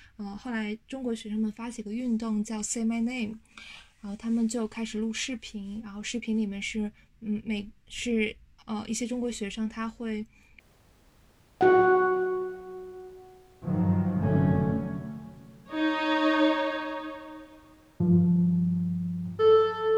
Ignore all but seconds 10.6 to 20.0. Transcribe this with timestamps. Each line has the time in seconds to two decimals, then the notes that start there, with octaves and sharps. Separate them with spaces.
11.61 F#4 F#5
13.62 G2 D#3 F3 F#3
14.19 F1 F#2 D3 F#3 A3 C#4
15.68 D#4 C#5
18.00 G2 F3
19.39 A4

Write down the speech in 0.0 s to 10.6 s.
呃，后来中国学生们发起个运动叫 Say My Name，然后他们就开始录视频，然后视频里面是，嗯，每是呃一些中国学生他会，